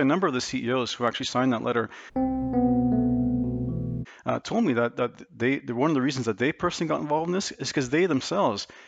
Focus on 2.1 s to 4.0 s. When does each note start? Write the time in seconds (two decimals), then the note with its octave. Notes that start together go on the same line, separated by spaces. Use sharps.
2.16 C2 C4
2.42 B2
2.53 B3
2.67 B2
2.92 C2 A3
3.18 C2
3.44 B2
3.69 E3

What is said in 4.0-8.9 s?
uh, told me that that they one of the reasons that they personally got involved in this is because they themselves